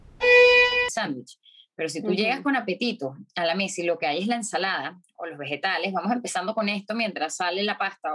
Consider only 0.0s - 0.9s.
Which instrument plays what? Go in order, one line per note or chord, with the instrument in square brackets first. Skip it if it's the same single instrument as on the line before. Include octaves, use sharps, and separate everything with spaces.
[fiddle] B4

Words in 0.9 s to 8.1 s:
sándwich. Pero si tú llegas con apetito a la mesa y lo que hay es la ensalada o los vegetales, vamos empezando con esto mientras sale la pasta